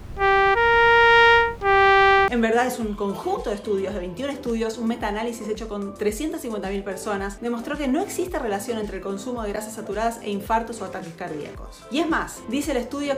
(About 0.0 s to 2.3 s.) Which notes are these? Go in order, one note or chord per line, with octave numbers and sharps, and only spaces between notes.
G4
A#4
G4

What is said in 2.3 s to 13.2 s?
en verdad es un conjunto de estudios, de 21 estudios, un metaanálisis hecho con 350.000 personas, demostró que no existe relación entre el consumo de grasas saturadas e infartos o ataques cardíacos. Y es más, dice el estudio